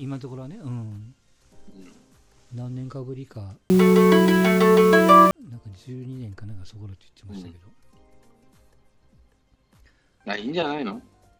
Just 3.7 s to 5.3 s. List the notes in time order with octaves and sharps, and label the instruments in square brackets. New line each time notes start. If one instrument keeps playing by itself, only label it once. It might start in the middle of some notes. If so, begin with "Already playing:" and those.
Already playing: [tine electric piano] F#3 F#4
[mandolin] A3
A3
E4
E4
A3
A3
A3
E4
D5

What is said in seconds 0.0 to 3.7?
今のところはね、うん。うん、何年かぶりか、